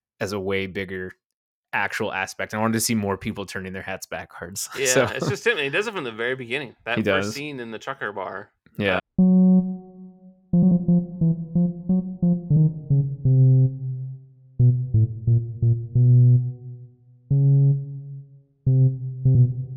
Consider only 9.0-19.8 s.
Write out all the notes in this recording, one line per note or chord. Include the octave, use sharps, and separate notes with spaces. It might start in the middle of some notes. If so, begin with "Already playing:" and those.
F#3
F3
F#3
F3
F3
E3
F3
F#3
F3
D3
D#3
C#3
C3
B2
A2
A#2
A#2
B2
C#3
C3
C3
B2